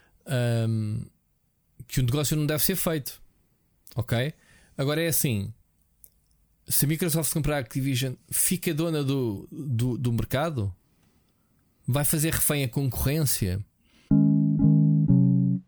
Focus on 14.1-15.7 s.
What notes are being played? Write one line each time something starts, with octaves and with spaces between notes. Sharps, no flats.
D#3 G#3 C#4
D#3 G#3 C#4
C3 F#3 C#4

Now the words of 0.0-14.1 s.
um, que o negócio não deve ser feito. Ok? Agora é assim se a Microsoft comprar a Activision, fica dona do, do, do mercado? Vai fazer refém a concorrência?